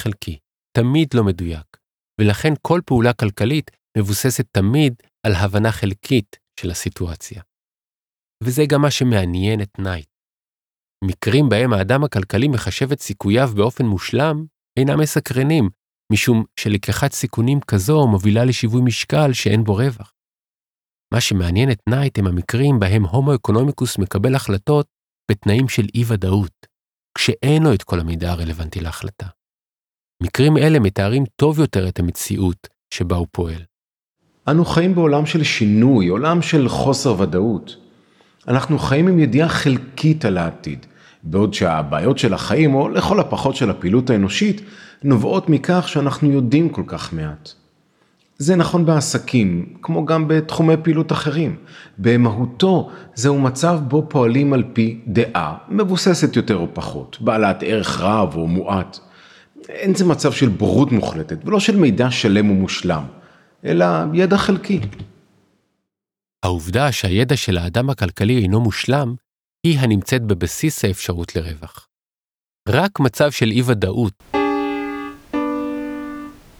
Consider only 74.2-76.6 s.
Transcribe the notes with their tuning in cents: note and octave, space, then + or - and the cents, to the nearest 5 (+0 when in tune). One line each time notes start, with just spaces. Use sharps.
D4 -40 G#4 -40
B3 -15 D4 +0